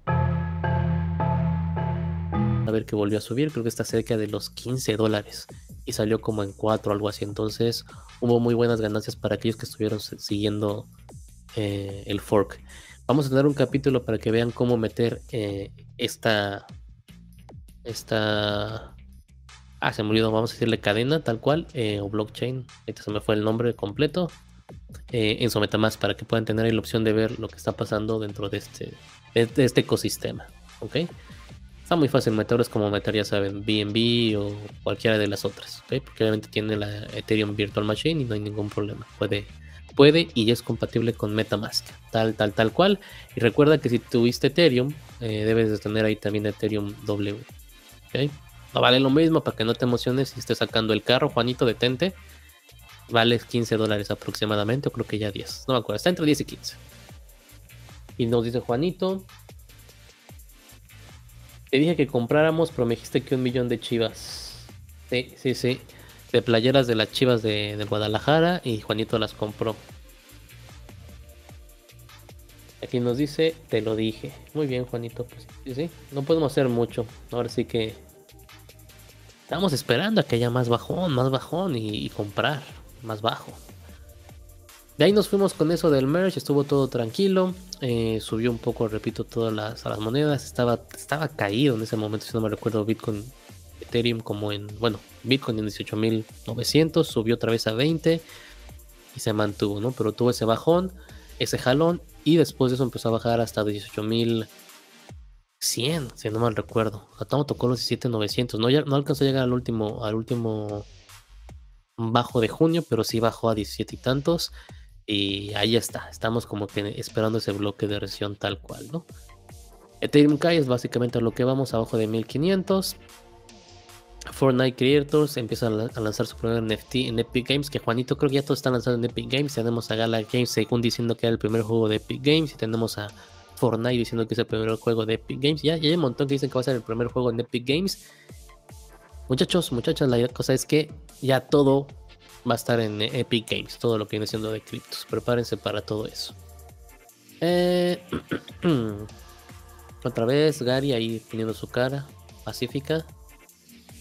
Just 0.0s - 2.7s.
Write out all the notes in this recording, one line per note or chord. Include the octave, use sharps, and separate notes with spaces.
F2 C3 E3
F2 C3 E3
F2 C3 E3
F2 C3 E3
E2 B2 G#3